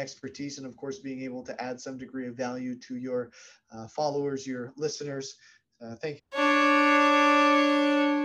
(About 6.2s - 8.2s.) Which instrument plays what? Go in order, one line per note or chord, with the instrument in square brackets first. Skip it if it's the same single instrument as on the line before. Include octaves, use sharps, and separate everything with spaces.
[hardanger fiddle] D4 C#5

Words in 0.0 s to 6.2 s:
expertise and, of course, being able to add some degree of value to your uh, followers, your listeners uh, thank